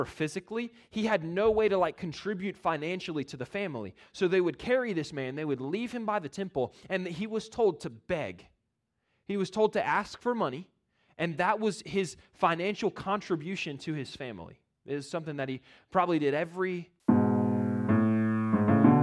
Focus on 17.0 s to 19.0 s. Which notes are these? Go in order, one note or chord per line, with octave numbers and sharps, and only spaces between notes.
G#2 B2
A2
G#2
A2 C#3
B2 D3